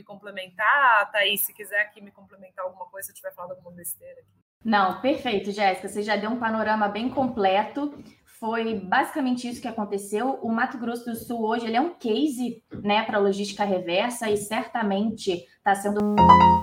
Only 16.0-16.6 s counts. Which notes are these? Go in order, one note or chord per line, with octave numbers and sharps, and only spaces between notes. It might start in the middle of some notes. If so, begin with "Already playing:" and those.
Already playing: G#3
F2 A#5
B5
A#5